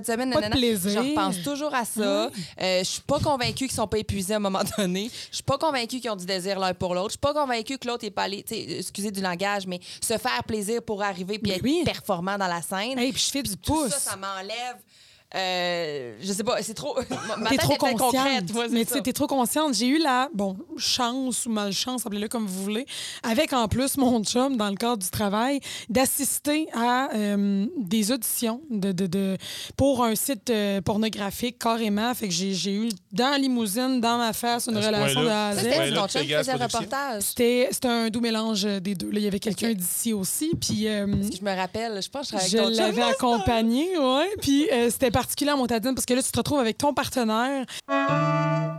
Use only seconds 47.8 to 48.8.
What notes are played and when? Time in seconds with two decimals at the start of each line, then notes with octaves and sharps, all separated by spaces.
47.89 C#4 E5
48.09 D#3 D4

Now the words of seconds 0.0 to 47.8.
semaine, Pas de nanana. plaisir. Je repense toujours à ça. Euh, je suis pas convaincue qu'ils sont pas épuisés à un moment donné. Je suis pas convaincue qu'ils ont du désir l'un pour l'autre. Je suis pas convaincue que l'autre est pas allé, excusez du langage, mais se faire plaisir pour arriver puis être oui. performant dans la scène. Hey, puis je fais du Tout pouce. ça, ça m'enlève. Euh, je sais pas, c'est trop. Ma T'es trop consciente. concrète, moi, c'est mais tu t'es trop consciente. J'ai eu la, bon, chance ou malchance, appelez-le comme vous voulez, avec en plus mon chum, dans le cadre du travail, d'assister à euh, des auditions de, de, de- pour un site euh, pornographique carrément. Fait que j'ai j'ai eu dans la limousine, dans ma face, une relation de. A à Z. c'était un doux mélange des deux. là. Il y avait quelqu'un d'ici aussi. Puis. euh, Je me rappelle, je pense que je l'avais accompagné, ouais. Puis euh, c'était particulier à Montadine parce que là, tu te retrouves avec ton partenaire